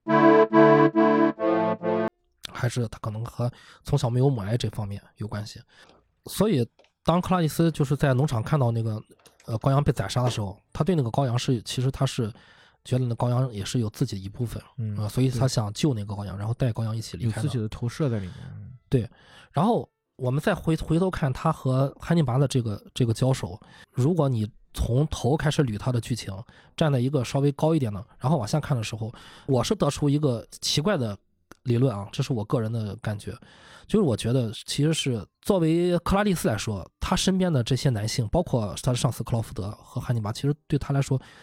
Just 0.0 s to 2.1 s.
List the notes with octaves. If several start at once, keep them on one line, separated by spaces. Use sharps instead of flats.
D3 A3 E4
D3 A3 E4
D3 A3 E4
A2 F3 A3
A2 F3 A3